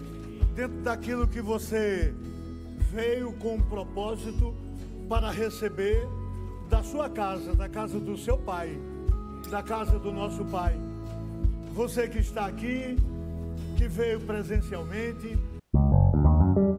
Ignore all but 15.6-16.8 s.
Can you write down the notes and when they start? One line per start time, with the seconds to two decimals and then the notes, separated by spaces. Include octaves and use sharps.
15.74 C#2
15.92 F#1
16.14 D2
16.25 D#2
16.40 F#2
16.56 G3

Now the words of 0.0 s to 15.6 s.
Dentro daquilo que você veio com um propósito para receber da sua casa, da casa do seu pai, da casa do nosso pai. Você que está aqui, que veio presencialmente